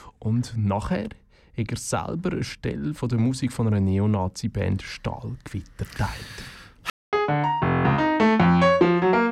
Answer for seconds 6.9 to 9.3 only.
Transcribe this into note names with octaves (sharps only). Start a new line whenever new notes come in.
G#4
D3
A#5
F1
C#2
D#4
A3
F2
C#5
F3
F#3
A#3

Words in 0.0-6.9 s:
Und nachher hat er selber eine Stelle von der Musik von einer Neonazi-Band Stahlgewitter teilt.